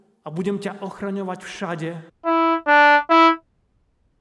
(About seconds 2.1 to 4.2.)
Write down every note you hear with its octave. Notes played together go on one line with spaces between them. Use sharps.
E4
D4
E4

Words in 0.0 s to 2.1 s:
a budem ťa ochraňovať všade,